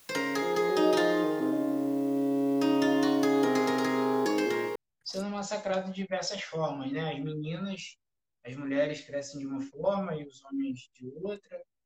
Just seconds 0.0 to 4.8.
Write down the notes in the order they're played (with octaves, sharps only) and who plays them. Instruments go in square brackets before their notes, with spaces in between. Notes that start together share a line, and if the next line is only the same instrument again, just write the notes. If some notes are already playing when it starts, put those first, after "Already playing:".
[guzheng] C5
[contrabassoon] C#3 [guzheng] A#4
[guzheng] G#4
[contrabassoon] F3
[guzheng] G#4
[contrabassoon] F#3
[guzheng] D#4
[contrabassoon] F3 [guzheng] D#4 F4
[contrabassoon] D#3
C3
C#3
[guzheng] D#4
F4
F#4
G#4
[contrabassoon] C3 [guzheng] A#4
[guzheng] G#4
A#4
A#4
G#4
[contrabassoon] G#2 [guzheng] C#5
[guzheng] C5
[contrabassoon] A#2 [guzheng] A#4